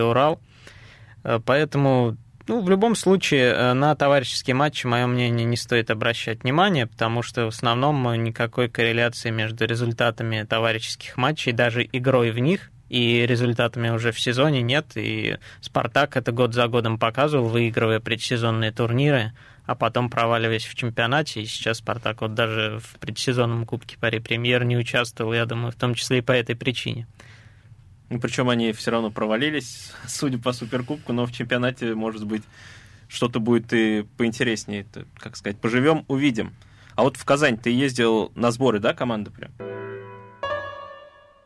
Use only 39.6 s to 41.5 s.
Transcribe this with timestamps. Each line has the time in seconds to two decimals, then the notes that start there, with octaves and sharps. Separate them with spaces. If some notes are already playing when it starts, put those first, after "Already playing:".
Already playing: A2 G3 B4
40.43 C#5
40.50 D5